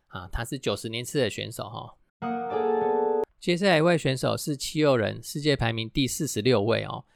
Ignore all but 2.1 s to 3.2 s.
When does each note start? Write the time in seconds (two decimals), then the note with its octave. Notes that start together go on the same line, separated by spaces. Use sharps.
2.22 A#3 F#5 D#6
2.50 G#4 A4 D5 A5
2.81 B3